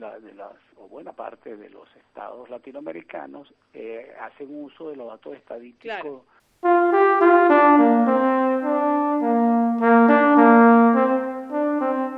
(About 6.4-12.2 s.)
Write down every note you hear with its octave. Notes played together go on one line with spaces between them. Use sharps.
F4
G4
F4
D4
A#3
C4
D4
A#3
A#3
D4
A#3
C4
D4
C4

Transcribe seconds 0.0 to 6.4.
la, de las, o buena parte de los estados latinoamericanos eh, hacen uso de los datos estadísticos